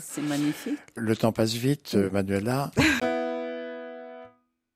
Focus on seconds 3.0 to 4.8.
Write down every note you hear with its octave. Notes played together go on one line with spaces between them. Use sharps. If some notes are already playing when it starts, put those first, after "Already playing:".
B3 E4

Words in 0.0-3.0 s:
C'est magnifique. Le temps passe vite, Manuela.